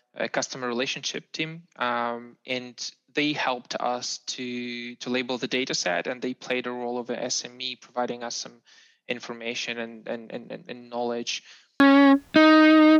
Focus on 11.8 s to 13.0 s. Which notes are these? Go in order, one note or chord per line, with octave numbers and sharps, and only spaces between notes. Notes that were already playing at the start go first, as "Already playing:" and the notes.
Already playing: C#4
D#4